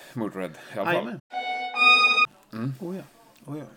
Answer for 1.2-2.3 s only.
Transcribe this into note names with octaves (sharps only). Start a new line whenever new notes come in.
F#5
D#6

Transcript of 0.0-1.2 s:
Motörhead i alla fall.